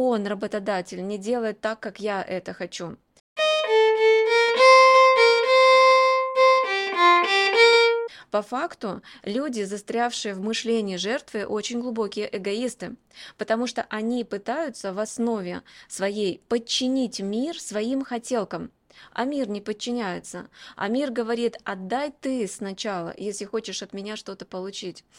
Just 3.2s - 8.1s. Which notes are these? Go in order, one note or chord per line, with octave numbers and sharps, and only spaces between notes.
D#5
A4
A4
A#4
C5
A#4
C5
C5
G4
F4
G4
A#4